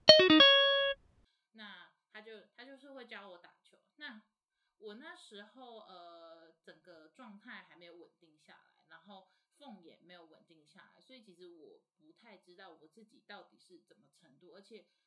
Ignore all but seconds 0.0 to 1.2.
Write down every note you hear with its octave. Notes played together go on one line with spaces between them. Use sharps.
D#5
F#4
D#4
C#5